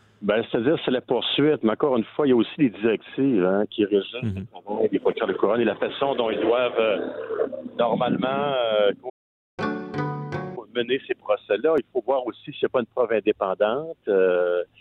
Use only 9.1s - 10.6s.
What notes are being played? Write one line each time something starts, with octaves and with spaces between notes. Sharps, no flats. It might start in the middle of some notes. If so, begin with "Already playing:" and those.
F#3 A3 D4
D3 B3
A#2 F#3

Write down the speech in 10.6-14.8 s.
mener ces procès-là. Il faut voir aussi s'il n'y a pas une preuve indépendante euh,